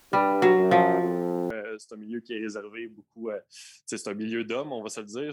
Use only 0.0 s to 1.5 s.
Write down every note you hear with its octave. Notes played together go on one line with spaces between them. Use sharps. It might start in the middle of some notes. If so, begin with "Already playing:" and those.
G2 G3
F#3
F#2
F3
F2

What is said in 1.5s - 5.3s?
euh, c'est un milieu qui est réservé beaucoup. Euh, c'est un milieu d'hommes, on va se le dire.